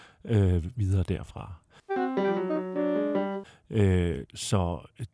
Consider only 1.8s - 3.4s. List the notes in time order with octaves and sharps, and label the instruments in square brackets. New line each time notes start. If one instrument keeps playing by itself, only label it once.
[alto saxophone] G4
[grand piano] C4 [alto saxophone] F#4
[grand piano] G3
[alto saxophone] G4
[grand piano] F3
F#3
[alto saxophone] D#4
[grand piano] F#3
[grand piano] F#3 [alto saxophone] D4
[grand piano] G#3
G3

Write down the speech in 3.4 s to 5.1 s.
Øh, så